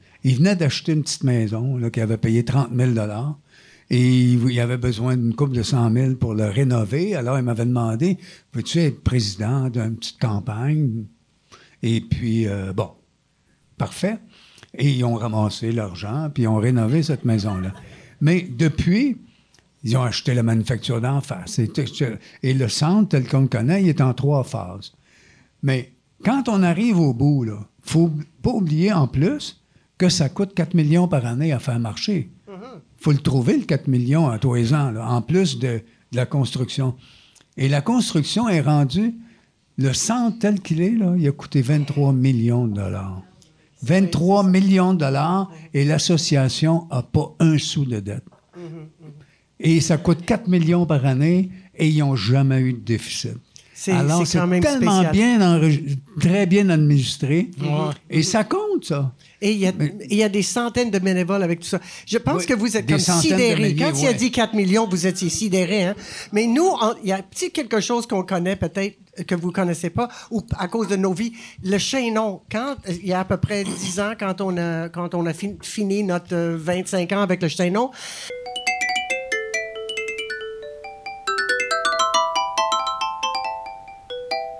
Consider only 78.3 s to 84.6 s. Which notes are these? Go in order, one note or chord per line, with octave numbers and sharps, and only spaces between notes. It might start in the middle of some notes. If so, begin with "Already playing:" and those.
Already playing: B4 C7
F#5
F#7
F#5 C7 E7
B6 D7
F#5
D7 F#7
C5 C7 E7
A4 A6 C7
E5 B6 D7
A4
F#7
A4 C7 E7
C7 E7
A4 D7 F#7
F#6 A6
A4
D5
G5
G5
G4 E6 G6
F#6 A6
B4 F#6 A6
C7 E7
E5 E6 G6
D6 F#6
E5
C6 E6
E5 B5 D6
G5 B5
E5 A5 C6
C6 E6
G5
C6 E6
G5 A5 C6
C5 A5 C6
G5
E5 A5
G5
G5
B4
E5 G5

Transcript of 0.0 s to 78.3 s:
Il venait d'acheter une petite maison, qui avait payé 30 000 et il il avait besoin d'une coupe de 100 000 pour le rénover. Alors, il m'avait demandé, veux-tu être président d'une petite campagne? Et puis, euh, bon, Parfait. Et ils ont ramassé l'argent, puis ils ont rénové cette maison-là. Mais depuis, ils ont acheté la manufacture d'en face. Et, et le centre, tel qu'on le connaît, il est en trois phases. Mais quand on arrive au bout, il faut pas oublier en plus que ça coûte 4 millions par année à faire marcher. Il faut le trouver, le 4 millions à tous les ans, là, en plus de, de la construction. Et la construction est rendue, le centre tel qu'il est, là, il a coûté 23 millions de dollars. 23 millions de dollars et l'association n'a pas un sou de dette. Et ça coûte 4 millions par année et ils n'ont jamais eu de déficit. C'est- quand même tellement spécial. bien, très bien administré. Et ça compte, ça. Et il y, a, il y a des centaines de bénévoles avec tout ça. Je pense Oui, que vous êtes comme sidérés. Quand il a ouais. dit 4 millions, vous étiez sidérés. Hein? Mais nous, il y a petit quelque chose qu'on connaît peut-être que vous connaissez pas, ou à cause de nos vies. Le chaînon, quand il y a à peu près 10 ans, quand on a, quand on a fin- fini notre euh, 25 ans avec le chaînon,